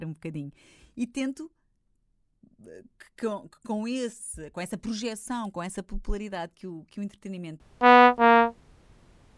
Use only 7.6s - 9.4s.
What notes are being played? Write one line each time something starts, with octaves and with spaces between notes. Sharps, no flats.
B3
A#3